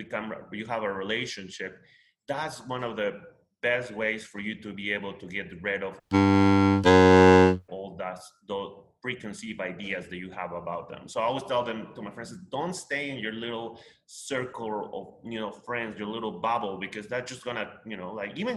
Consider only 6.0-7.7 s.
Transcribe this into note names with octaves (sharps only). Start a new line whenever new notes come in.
G2
F#2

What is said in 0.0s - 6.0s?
become you have a relationship. That's one of the best ways for you to be able to get rid of